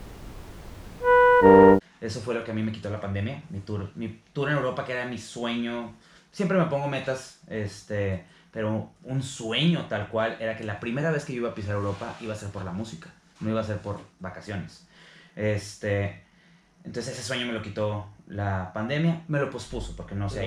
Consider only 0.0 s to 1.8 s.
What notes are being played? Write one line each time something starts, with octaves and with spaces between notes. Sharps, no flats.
B4
G2 A#4